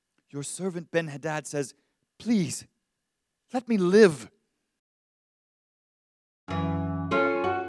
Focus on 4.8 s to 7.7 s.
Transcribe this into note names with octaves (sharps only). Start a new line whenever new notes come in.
F#2 E3
C#4 F4 A4
F#4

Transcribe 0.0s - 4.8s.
Your servant Ben Hadad says, Please, let me live.